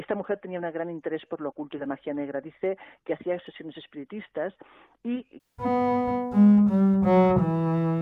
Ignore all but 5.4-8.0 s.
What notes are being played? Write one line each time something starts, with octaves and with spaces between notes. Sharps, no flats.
B3
G#3
G3
F#3
E3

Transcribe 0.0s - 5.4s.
esta mujer tenía un gran interés por lo oculto y la magia negra. Dice que hacía sesiones espiritistas y